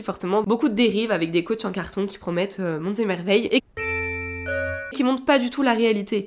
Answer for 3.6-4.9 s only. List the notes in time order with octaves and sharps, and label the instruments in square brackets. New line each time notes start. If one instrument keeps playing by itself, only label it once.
[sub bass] F2 [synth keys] A4 [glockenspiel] A#6 D7 E7
[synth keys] C#5 D#5 [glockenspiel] F#6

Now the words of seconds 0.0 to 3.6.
forcément beaucoup de dérives avec des coachs en carton qui promettent euh, monter merveille et